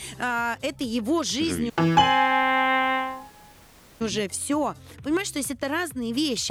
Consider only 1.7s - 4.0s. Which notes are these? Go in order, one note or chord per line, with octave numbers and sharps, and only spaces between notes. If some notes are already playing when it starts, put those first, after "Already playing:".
E3
C4 G#5 F#7